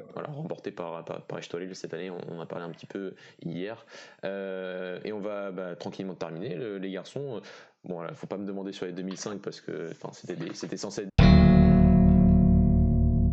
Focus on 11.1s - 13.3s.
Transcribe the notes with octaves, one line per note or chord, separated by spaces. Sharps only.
D1 D#2 F#3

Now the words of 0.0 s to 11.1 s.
voilà, remporté par, par, par cette année, on, on, a parlé un petit peu hier. Euh, et on va bah, tranquillement terminer, les garçons. Bon, voilà, faut pas me demander sur les 2005 parce que c'était c'était censé être